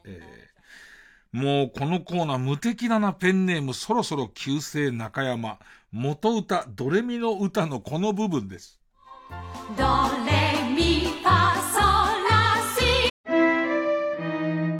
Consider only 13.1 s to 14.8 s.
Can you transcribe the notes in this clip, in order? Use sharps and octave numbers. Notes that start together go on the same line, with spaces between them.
C4 E4 E5
D5
E3 D#4 D#5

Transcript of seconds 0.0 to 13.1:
えー、もうこのコーナー無敵だなペンネームそろそろ旧姓中山。元歌ドレミの歌のこの部分です。ドレミ